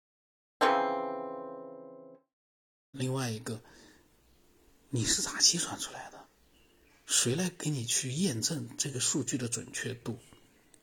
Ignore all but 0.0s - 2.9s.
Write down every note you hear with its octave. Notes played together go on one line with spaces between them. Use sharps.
C#3 E3 F3 C4